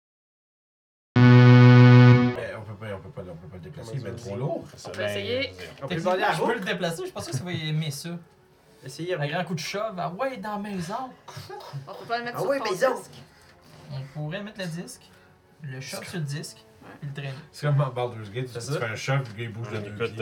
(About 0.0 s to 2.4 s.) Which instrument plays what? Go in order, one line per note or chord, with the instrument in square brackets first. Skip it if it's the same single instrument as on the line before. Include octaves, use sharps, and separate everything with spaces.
[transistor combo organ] B2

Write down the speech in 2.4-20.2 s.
ben, on peut pas, on peut pas, on peut pas, on peut pas le déplacer, il va être trop lourd. C'est ça. On peut Ben, essayer. vas-y. On peut Techniquement, demander à je peux Rook. le déplacer, je suis pas sûr que ça va aimer ça. Essayez Un grand coup de shove, ah ouais, dans la maison. On peut pas le mettre Ah sur ouais, ton disque. On pourrait mettre le disque, le shove sur le disque, puis le traîner. C'est comme dans Baldur's Gate, tu, fais un choc, le gars il bouge de deux Écoute, pieds.